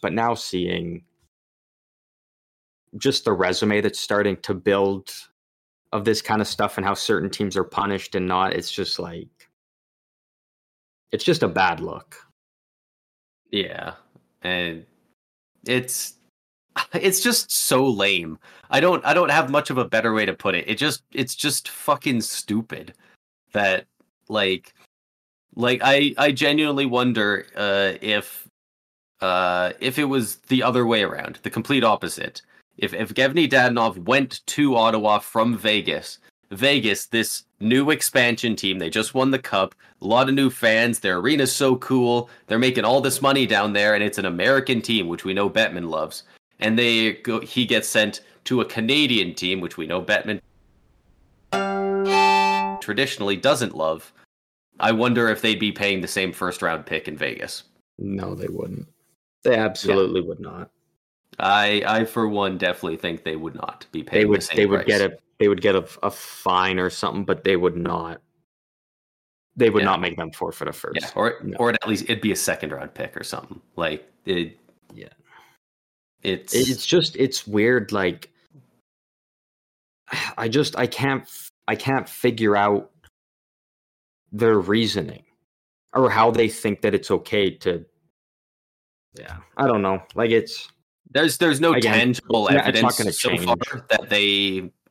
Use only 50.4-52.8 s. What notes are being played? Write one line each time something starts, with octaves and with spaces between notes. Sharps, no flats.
G3 F5
G4 A5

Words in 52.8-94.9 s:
traditionally doesn't love. I wonder if they'd be paying the same first round pick in Vegas. No, they wouldn't. They absolutely yeah. would not. I I for one definitely think they would not be paid. They would the they would get a they would get a, a fine or something, but they would not. They would yeah. not make them forfeit a first. Yeah, or no. or at least it'd be a second round pick or something. Like it. Yeah. It's it's just it's weird. Like I just I can't I can't figure out their reasoning or how they think that it's okay to yeah i don't know like it's there's there's no Again, tangible evidence so change. far that they